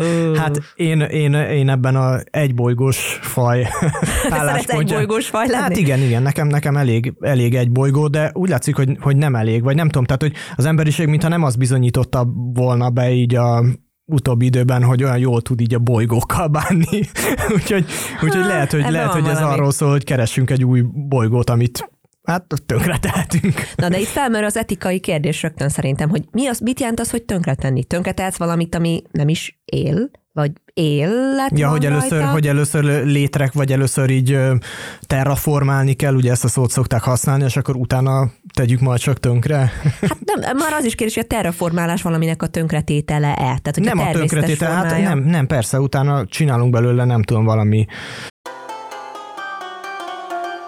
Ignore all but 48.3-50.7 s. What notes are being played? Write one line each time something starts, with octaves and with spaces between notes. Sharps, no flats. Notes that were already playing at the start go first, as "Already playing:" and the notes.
C3 B4
A4
C3 G#4
G#4
G3 G4
F#4
G3 G4
F4
F#4
B2 F4
G4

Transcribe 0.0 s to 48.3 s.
Uh. Hát én, én, én ebben a egybolygós faj álláspontja. bolygós faj lenni? Hát igen, igen, nekem, nekem elég, elég egy bolygó, de úgy látszik, hogy, hogy nem elég, vagy nem tudom, tehát hogy az emberiség mintha nem az bizonyította volna be így a utóbbi időben, hogy olyan jól tud így a bolygókkal bánni. úgyhogy, úgyhogy lehet, hogy, lehet, hogy ez arról szól, hogy keressünk egy új bolygót, amit Hát tönkre tehetünk. Na de itt felmerül az etikai kérdés rögtön szerintem, hogy mi az, mit jelent az, hogy tönkre tenni? Tönkre tehetsz valamit, ami nem is él, vagy élet Ja, hogy először, rajta. hogy először létrek, vagy először így terraformálni kell, ugye ezt a szót szokták használni, és akkor utána tegyük majd csak tönkre. Hát nem, már az is kérdés, hogy a terraformálás valaminek a tönkretétele-e? Tehát, hogy nem a, a tönkretétele, hát nem, nem, persze, utána csinálunk belőle, nem tudom, valami